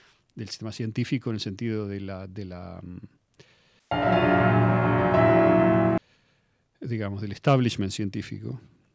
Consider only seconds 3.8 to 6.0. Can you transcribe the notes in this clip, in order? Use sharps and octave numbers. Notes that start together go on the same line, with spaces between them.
A#1 F5
F#3 E5
F4 F5
A#1
A#2
A#1
F#3
A#1
A#2
A#1 E4 E5
F#3
A#1
A#2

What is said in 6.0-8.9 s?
digamos, del establishment científico,